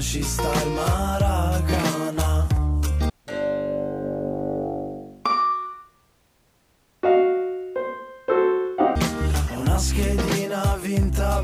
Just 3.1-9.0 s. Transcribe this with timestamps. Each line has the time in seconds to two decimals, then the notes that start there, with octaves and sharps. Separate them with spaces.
3.28 G1 D3 C5
5.25 F#4 D6
7.03 F#4 D#5 F5
7.76 C5
8.28 F#4 A4 C5
8.78 C4 D#4 G4 F5 F#5